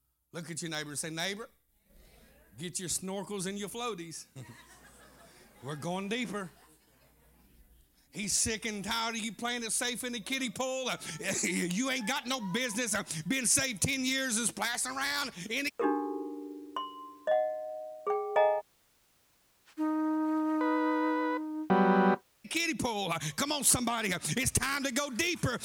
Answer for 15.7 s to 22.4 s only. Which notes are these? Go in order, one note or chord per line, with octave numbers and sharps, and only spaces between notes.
D4 D#4 F#4 G4 A4 A#4
C6
D#5 F#5
G#4 G5
A4 D#5 F#5 G#5 A#5
D#4
B4
F#3 G3 B3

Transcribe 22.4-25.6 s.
kiddie pool. Uh, come on, somebody. It's time to go deeper.